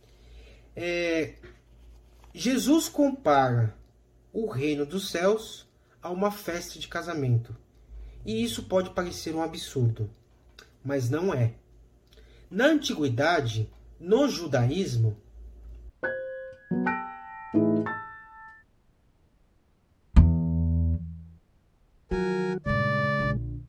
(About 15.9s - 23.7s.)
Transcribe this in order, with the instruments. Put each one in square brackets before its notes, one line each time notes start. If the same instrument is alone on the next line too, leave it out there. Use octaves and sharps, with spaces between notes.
[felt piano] C5 F#6 G#6
F#3 B3
G5 A5 E6 F#6 A#6 D7
A2 E3 A3 D#4 E4 G#4
A5 E6 A6
[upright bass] E2
[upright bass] D#3 F3 [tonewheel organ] F#3 F#4 [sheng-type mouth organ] A#4 G#5
[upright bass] G2 A#2 [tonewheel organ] C#3 G#3 [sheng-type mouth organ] D5
[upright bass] A#1 D3